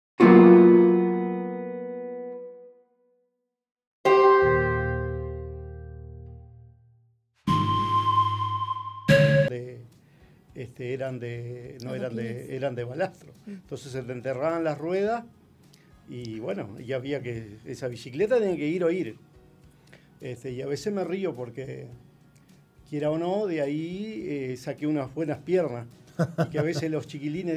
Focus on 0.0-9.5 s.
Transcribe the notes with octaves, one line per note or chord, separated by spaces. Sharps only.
F#3 A#3 B3 F4 F#4
G4 C5
D#2 A#2
G#2 F4 C6
D3 C#5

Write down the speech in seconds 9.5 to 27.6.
de este, eran de no eran de eran de balastro. Mm. entonces se te enterraban las ruedas y bueno ya había que esa bicicleta tenía que ir o ir. Este, y a veces me río porque quiera o no de ahí eh, saqué unas buenas piernas. Y que a veces los chiquilines